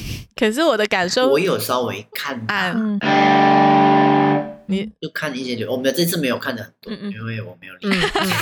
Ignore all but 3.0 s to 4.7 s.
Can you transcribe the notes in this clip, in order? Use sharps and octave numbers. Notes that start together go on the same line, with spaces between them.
D2 G3